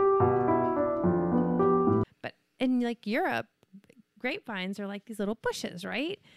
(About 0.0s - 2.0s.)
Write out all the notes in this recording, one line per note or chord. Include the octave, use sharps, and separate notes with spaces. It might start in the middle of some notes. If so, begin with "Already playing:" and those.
Already playing: G4
B2
E4
D4
F2
B3
G4
A2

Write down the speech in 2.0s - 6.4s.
But in like Europe, grapevines are like these little bushes, right?